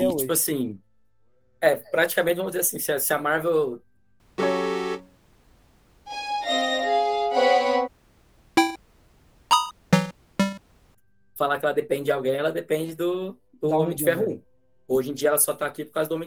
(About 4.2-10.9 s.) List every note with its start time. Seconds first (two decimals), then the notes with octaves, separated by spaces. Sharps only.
4.38 F#3 C#4 F#4 G4 A4 C#5
6.10 G#5
6.45 C4 D#5 F5 A#6
6.83 G#4 F5
7.36 B3 C4 C#5 F#5 B5
8.57 E4 G5
9.51 A#5 B5 D#6
9.93 E3 F#3
10.39 G3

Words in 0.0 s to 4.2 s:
é E, hoje. tipo assim, é, praticamente vamos dizer assim, se a, se a Marvel